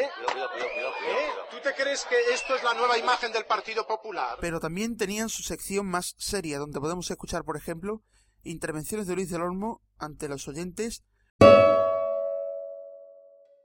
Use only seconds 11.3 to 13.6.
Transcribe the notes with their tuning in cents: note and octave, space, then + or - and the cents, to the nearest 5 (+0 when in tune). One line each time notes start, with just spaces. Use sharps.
C#5 +25 E5 -10